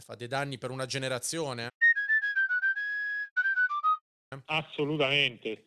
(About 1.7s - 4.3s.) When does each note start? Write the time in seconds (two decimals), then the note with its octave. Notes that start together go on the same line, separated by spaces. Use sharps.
1.81 A#6
1.95 G#6
2.08 A6
2.22 G#6
2.36 G6
2.49 F#6
2.62 G6
2.75 G#6
3.36 F#6
3.43 G6
3.55 F#6
3.69 D6
3.83 D#6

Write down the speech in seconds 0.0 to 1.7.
fa dei danni per una generazione.